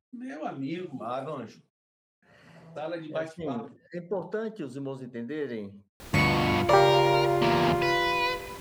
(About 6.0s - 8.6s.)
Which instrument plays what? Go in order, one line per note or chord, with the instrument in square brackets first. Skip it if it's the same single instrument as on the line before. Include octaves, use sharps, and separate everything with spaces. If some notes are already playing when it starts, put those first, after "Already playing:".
[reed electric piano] D2 [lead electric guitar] G2 B2 [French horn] F4 [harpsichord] C#6
[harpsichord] C#3 [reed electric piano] G4 D5 [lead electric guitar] A#4
[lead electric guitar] E2 A#3
B4